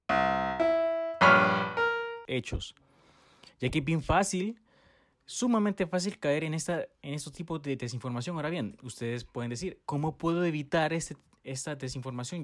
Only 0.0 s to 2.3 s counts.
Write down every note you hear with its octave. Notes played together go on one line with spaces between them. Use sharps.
C2
E4
A#1 G2 C#5 B5 F6
A#4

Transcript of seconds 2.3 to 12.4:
hechos. Ya que es bien fácil, sumamente fácil caer en, esta, en tipos de desinformación. Ahora bien, ustedes pueden decir, ¿cómo puedo evitar este, esta desinformación?